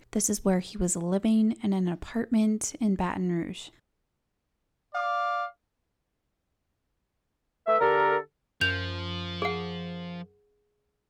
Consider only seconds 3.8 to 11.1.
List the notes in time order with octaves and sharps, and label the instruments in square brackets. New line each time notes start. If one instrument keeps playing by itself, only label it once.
[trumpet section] D5 F5 D6
[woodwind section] A3 B4 E5
D3 G4 A4 A#4
[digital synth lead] F#2 [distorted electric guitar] F3 [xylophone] G6 F7
[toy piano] G#4 F#5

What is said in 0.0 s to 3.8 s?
This is where he was living in an apartment in Baton Rouge.